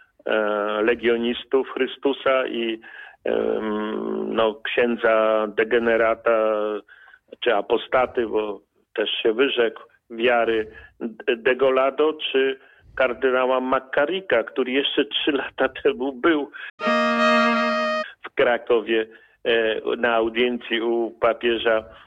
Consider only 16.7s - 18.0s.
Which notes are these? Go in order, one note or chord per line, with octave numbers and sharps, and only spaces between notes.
A#3 D#5
D#5
D#5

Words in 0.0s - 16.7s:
e, legionistów Chrystusa i no, księdza degenerata czy apostaty, bo też się wyrzekł wiary Degolado, czy kardynała Makarika, który jeszcze trzy lata temu był